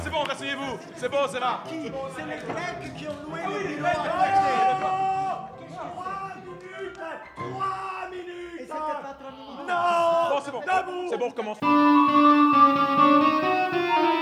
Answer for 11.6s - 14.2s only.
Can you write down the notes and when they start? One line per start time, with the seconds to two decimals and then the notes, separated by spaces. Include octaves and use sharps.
11.63 D4 B5
11.93 C#6
12.08 D4
12.13 C#6
12.23 D6
12.53 C#4 D6
12.76 C#4
12.98 D4 C#6
13.21 D#4
13.43 F#4
13.73 F4
13.88 A#5
13.96 D#4
14.03 E4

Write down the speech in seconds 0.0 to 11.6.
C'est bon, rasseyez-vous. C'est bon, ça va. qui? C'est les Grecs qui ont loué Ah les Grecs. Trois minutes Trois minutes Et c'était pas trois minutes. Non Bon, c'est bon. Debout C'est bon, on recommence,